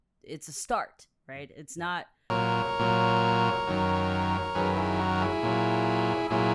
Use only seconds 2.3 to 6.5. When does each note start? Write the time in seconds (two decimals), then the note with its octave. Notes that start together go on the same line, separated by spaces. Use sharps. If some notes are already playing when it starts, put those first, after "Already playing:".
Already playing: A#2 F#3 A#4 C#5
2.79 A#2 F#3
3.67 F#2 D#3 F#3
4.55 F#2 D#3 F#3 G#4 B4
4.76 E4 G#4
4.99 F#4 A#4
5.20 E4 G#4
5.43 A#2 F#3
6.30 A#2 F#3 E4 G#4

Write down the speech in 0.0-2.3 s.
，it's a start, right? It's not,